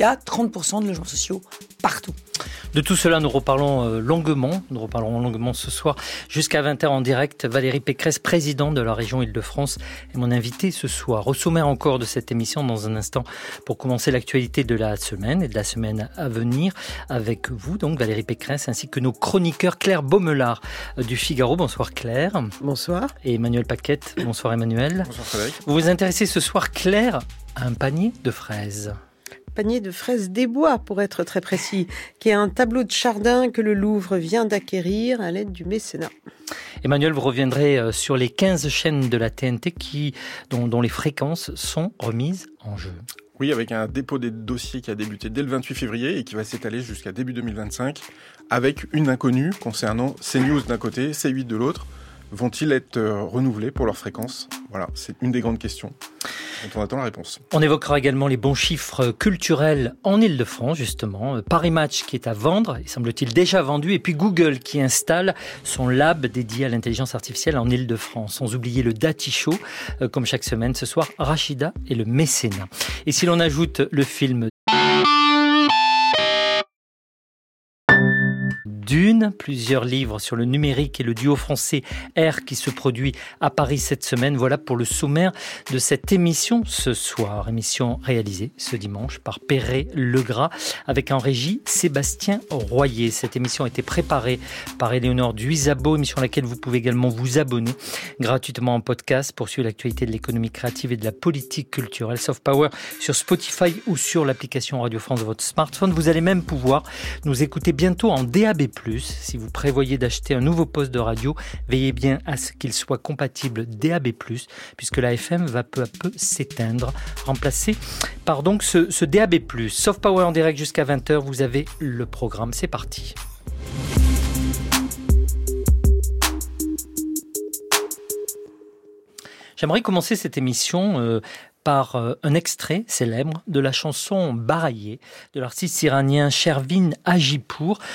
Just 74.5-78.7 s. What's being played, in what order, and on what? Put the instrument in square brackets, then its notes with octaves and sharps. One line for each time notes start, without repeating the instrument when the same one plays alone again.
[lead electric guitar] A3 F#4
D4
C4 A5
G4 D#5
[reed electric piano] C3 G3 [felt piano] A6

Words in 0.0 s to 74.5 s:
a 30% de logements sociaux partout. De tout cela, nous reparlons euh, longuement. Nous reparlerons longuement ce soir jusqu'à 20h en direct. Valérie Pécresse, présidente de la région Île-de-France, est mon invitée ce soir. Au sommaire encore de cette émission dans un instant pour commencer l'actualité de la semaine et de la semaine à venir avec vous, donc Valérie Pécresse, ainsi que nos chroniqueurs Claire Baumelard euh, du Figaro. Bonsoir Claire. Bonsoir. Et Emmanuel Paquette. Bonsoir Emmanuel. Bonsoir Frédéric. Vous vous intéressez ce soir, Claire, à un panier de fraises panier de fraises des bois, pour être très précis, qui est un tableau de Chardin que le Louvre vient d'acquérir à l'aide du mécénat. Emmanuel, vous reviendrez euh, sur les 15 chaînes de la TNT qui, dont, dont les fréquences sont remises en jeu. Oui, avec un dépôt des dossiers qui a débuté dès le 28 février et qui va s'étaler jusqu'à début 2025, avec une inconnue concernant CNews d'un côté, C8 de l'autre. Vont-ils être euh, renouvelés pour leur fréquence Voilà, c'est une des grandes questions on attend la réponse. On évoquera également les bons chiffres culturels en Ile-de-France, justement. Euh, Paris Match qui est à vendre, il semble-t-il déjà vendu, et puis Google qui installe son lab dédié à l'intelligence artificielle en Ile-de-France. Sans oublier le Dati Show, euh, comme chaque semaine ce soir, Rachida et le mécénat. Et si l'on ajoute le film